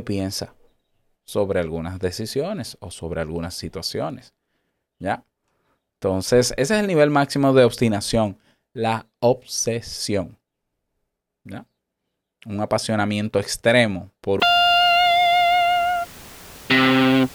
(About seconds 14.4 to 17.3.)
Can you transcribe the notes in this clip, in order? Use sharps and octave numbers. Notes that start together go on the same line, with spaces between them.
F5
C3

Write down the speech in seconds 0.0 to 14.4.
piensa sobre algunas decisiones o sobre algunas situaciones? ¿Ya? Entonces, ese es el nivel máximo de obstinación, la obsesión. ¿Ya? Un apasionamiento extremo por